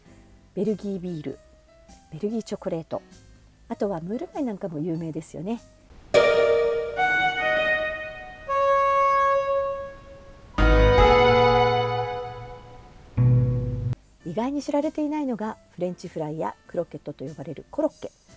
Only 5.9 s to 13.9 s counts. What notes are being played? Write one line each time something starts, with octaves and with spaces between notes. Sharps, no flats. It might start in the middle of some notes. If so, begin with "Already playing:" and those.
A#4 D5 D#5
F#5
D#5
C#5
G#1 D#3 D#4 B4 F#5
A#2 G#4 A4
G#1 B2